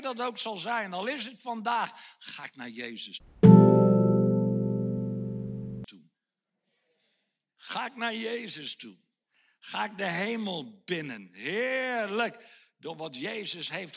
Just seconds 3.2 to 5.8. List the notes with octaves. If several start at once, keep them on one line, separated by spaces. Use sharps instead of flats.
B2 F3 G3 A4